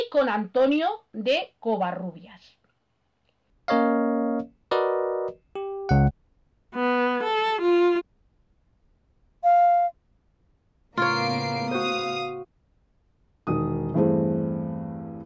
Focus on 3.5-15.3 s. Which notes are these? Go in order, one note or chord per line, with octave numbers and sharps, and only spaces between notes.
A#3 C#4 A#4 C#5 D#5 F5
F#4 A#4 B4 D5 D#5
G4
C#2 F#5
B3
A4
F4
F5
A2 C#3 A#3 B3 F4 C#5 C7 D7
F#4 C5 F5 D#6
E1 D#3 D#6
E2 G2 E3 A3 C4 G#4